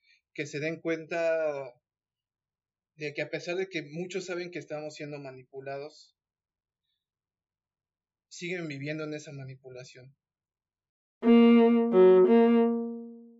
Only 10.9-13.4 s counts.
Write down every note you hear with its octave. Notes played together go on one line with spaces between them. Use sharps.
A#3
F#3
A#3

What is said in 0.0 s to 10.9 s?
que se den cuenta de que a pesar de que muchos saben que estamos siendo manipulados, siguen viviendo en esa manipulación.